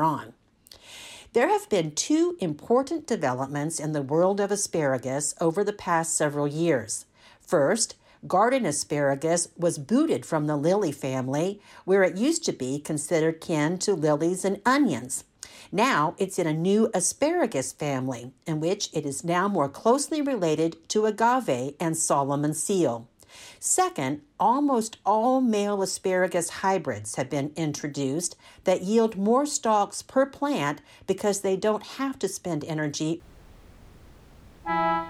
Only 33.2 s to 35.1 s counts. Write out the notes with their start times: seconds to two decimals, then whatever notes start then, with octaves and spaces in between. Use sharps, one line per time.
34.66 F3 E4 E5 G#5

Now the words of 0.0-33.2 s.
on. There have been two important developments in the world of asparagus over the past several years. First, garden asparagus was booted from the lily family, where it used to be considered kin to lilies and onions. Now it's in a new asparagus family, in which it is now more closely related to agave and Solomon seal. Second, almost all male asparagus hybrids have been introduced that yield more stalks per plant because they don't have to spend energy